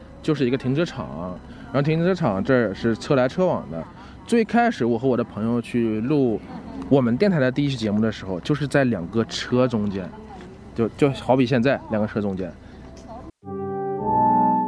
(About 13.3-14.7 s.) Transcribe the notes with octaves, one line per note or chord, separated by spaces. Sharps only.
G2 C#3 G4
B1 G#3 A5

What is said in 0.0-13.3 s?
就是一个停车场，然后停车场这儿是车来车往的。最开始我和我的朋友去录我们电台的第一期节目的时候，就是在两个车中间，就就好比现在两个车中间。